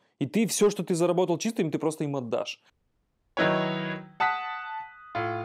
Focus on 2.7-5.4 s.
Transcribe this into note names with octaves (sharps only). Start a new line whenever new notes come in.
D#3 F#3 D#4 E4 B4 C#5
F#5 A5 D#6 F#6 B6
A2 F4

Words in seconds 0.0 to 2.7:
И ты все, что ты заработал чистым, ты просто им отдашь.